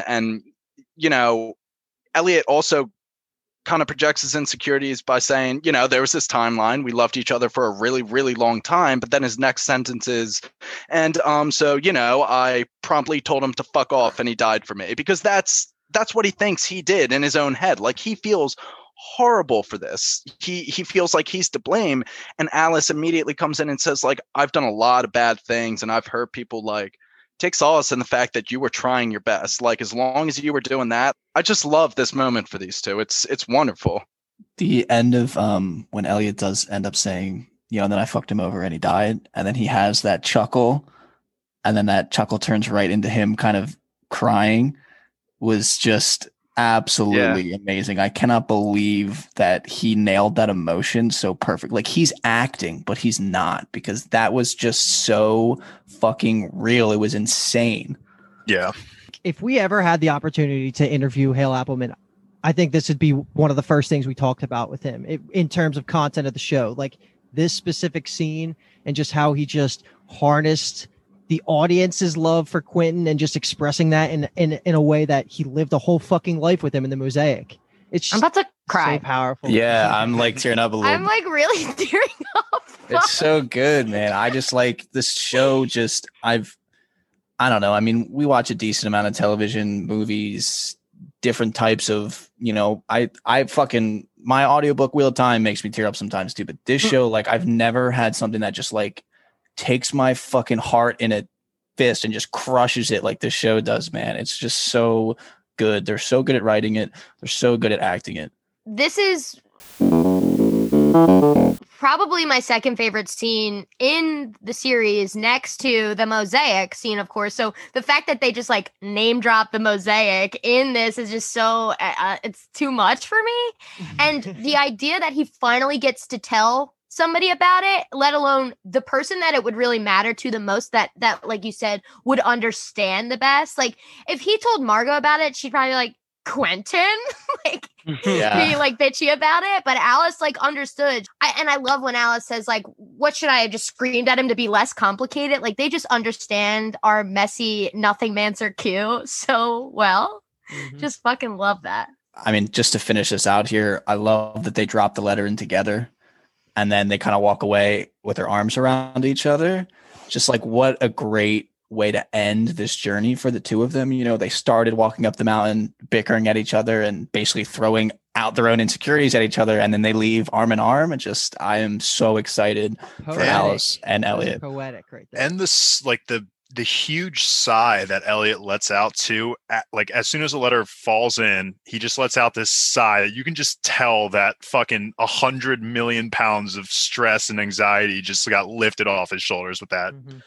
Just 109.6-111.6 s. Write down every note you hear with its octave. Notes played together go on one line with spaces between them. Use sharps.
F#1
E2
F#2
F1
A1
A1
D2
E3
F#2
D3
E1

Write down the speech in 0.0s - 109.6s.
And you know, Elliot also kind of projects his insecurities by saying, you know, there was this timeline. We loved each other for a really, really long time. But then his next sentence is, and um, so you know, I promptly told him to fuck off, and he died for me because that's that's what he thinks he did in his own head. Like he feels horrible for this. He he feels like he's to blame. And Alice immediately comes in and says, like, I've done a lot of bad things, and I've heard people like take solace in the fact that you were trying your best. Like as long as you were doing that, I just love this moment for these two. It's it's wonderful. the end of um when Elliot does end up saying, you know, and then I fucked him over and he died, and then he has that chuckle, and then that chuckle turns right into him kind of crying, was just absolutely amazing. I cannot believe that he nailed that emotion so perfect. Like he's acting, but he's not because that was just so fucking real. It was insane. Yeah. if we ever had the opportunity to interview Hale Appleman, I think this would be one of the first things we talked about with him it, in terms of content of the show. Like this specific scene and just how he just harnessed the audience's love for Quentin and just expressing that in in, in a way that he lived a whole fucking life with him in the mosaic. It's i'm about to cry so powerful. Yeah, I'm like tearing up a little. i'm like really tearing up It's so good, man. I just like this show. Just I've, I don't know. I mean, we watch a decent amount of television, movies, different types of. You know, I I fucking my audiobook Wheel of Time makes me tear up sometimes too. But this hmm. show, like, I've never had something that just like takes my fucking heart in a fist and just crushes it like this show does, man. It's just so good. They're so good at writing it. They're so good at acting it. this is